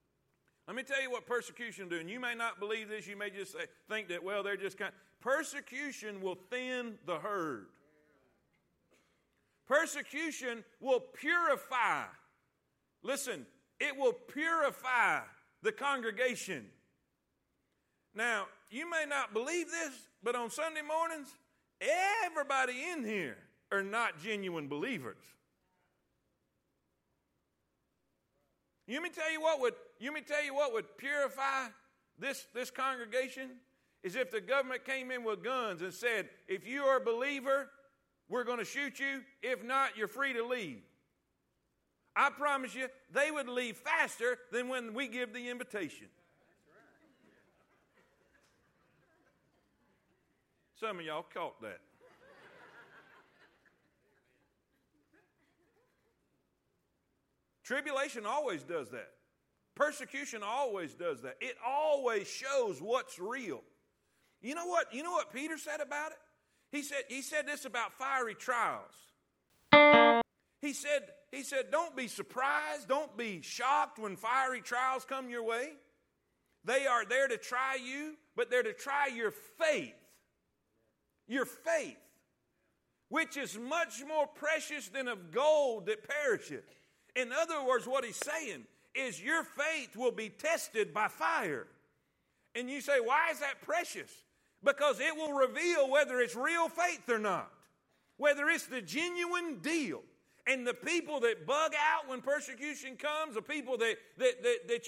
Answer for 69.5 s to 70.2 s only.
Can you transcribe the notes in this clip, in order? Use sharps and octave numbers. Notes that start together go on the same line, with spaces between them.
D4
A#3